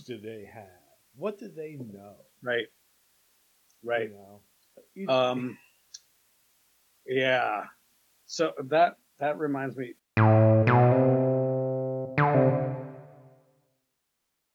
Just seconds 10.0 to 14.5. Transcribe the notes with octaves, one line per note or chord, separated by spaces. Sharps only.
A2
B2
C3
D3
C3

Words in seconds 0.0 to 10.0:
do they have? What do they know? Right. Right. You know? Um, yeah. So that that reminds me.